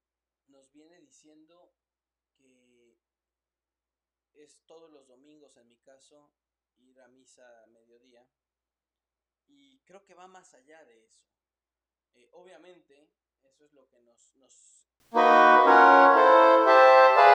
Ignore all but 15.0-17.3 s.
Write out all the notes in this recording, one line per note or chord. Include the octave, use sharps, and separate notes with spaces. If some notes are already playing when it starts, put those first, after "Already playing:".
A#3 D#4 F#4 B4 D#5
C#4 F4 A#4 C#5 F#5
E4 A4 C5
G4 C5 E5 A5
G#4 B4 D5 F5 A5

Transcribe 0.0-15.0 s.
nos viene diciendo que es todos los domingos en mi caso ir a misa a mediodía y creo que va más allá de eso. Eh, obviamente, eso es lo que nos, nos,